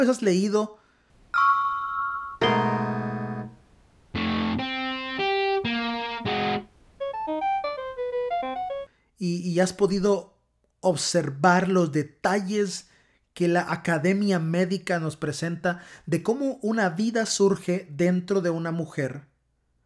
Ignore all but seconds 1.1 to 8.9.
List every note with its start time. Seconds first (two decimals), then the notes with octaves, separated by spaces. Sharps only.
1.34 C#6 E6 F6
2.42 G#2 B2 A3 A#4 C6
4.15 F2 A3
4.59 C4
5.19 G4
5.65 A#3
6.26 G#3 F#4
7.00 C#5
7.13 A5
7.27 D#4
7.41 G5
7.64 D5
7.77 C5
7.97 B4
8.12 B4
8.30 F5
8.42 C4
8.55 F#5
8.70 C#5